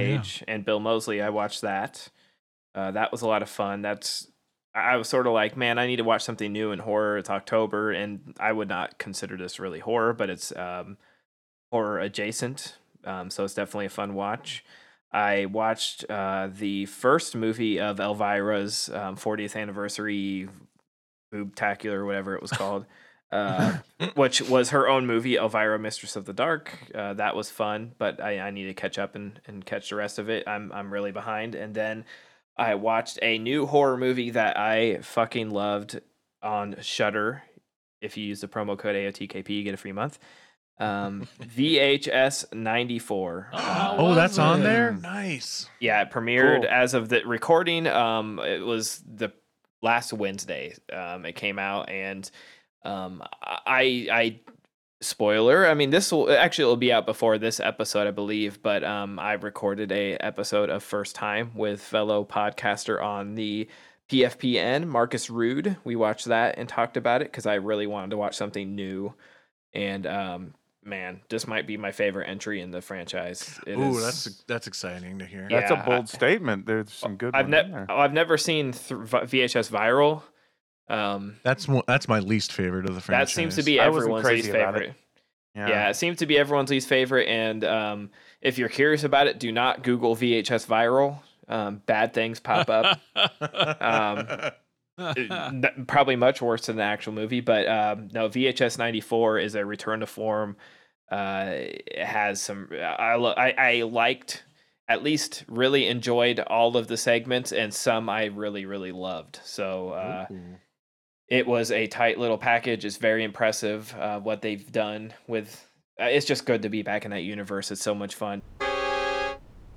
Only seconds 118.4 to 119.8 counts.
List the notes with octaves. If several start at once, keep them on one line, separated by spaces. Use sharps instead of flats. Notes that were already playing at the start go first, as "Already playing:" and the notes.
C#4 G4 G#4 C5 C#5 G#5